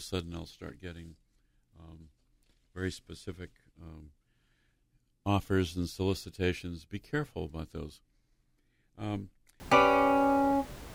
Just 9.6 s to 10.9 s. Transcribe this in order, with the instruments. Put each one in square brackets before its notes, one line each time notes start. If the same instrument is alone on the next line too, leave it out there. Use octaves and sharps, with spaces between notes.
[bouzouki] C#4 [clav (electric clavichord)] G4 B4 D5